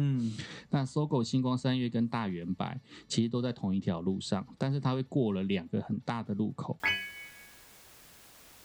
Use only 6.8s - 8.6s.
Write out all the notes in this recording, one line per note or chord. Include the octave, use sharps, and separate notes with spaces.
G#6 B6 C#7 D#7 F#7